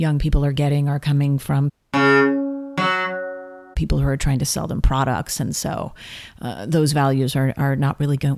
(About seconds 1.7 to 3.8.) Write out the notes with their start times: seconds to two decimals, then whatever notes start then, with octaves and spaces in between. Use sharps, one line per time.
1.94 C#3
2.77 F#3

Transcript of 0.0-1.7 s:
young people are getting are coming from